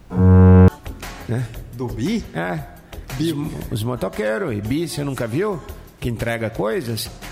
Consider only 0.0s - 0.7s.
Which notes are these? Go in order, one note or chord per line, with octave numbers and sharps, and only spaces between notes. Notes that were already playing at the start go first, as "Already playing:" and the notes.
F#2